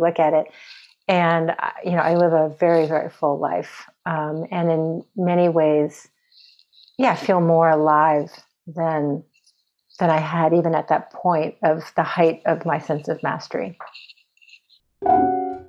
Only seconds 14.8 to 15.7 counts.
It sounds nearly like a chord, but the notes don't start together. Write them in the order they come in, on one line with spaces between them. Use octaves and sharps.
G4 F#5 F5 F#4 C#4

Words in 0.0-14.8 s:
look at it. And uh, you know, I live a very very full life, um, and in many ways, yeah, I feel more alive than than I had even at that point of the height of my sense of mastery.